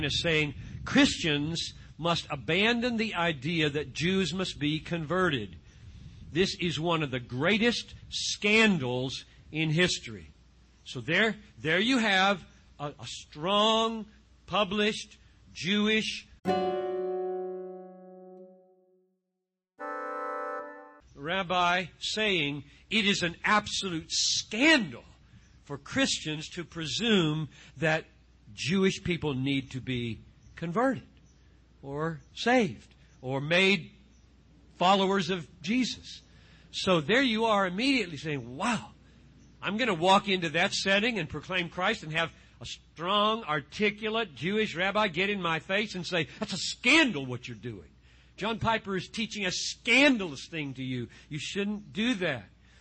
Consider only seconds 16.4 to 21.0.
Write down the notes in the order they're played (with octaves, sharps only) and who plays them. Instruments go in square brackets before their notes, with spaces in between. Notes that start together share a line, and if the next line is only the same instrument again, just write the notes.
[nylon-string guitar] F#3 F4 F#4 D5
[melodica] C4 D4 A4 B4